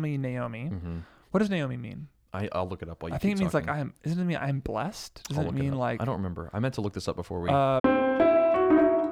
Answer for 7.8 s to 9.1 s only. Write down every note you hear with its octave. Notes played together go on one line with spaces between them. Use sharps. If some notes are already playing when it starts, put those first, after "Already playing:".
C4
E4
F#4
D#4
E4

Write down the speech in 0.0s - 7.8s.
me Naomi? What does Naomi mean? I, I'll look it up while you I think it means like. I am. Isn't it mean I'm blessed? Doesn't it mean up. like I don't remember. I meant to look this up before we. uh,